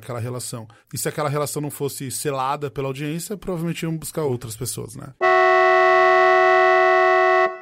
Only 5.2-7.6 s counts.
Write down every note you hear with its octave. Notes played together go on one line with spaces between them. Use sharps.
F#4 E5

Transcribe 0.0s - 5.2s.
Aquela relação. E se aquela relação não fosse selada pela audiência, provavelmente iam buscar outras pessoas, né?